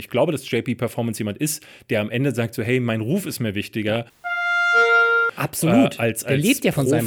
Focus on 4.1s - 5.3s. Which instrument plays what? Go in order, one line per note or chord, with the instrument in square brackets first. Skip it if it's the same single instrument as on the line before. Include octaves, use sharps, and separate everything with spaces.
[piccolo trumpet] F5
[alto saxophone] A#4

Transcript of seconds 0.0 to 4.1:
Ich glaube, dass JP Performance jemand ist, der am Ende sagt so, hey, mein Ruf ist mir wichtiger.